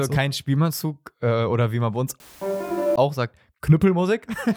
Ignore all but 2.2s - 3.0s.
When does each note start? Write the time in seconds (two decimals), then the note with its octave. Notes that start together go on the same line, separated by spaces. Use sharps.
2.41 G3
2.60 F4
2.68 E4
2.77 D4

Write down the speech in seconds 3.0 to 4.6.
auch sagt, Knüppelmusik.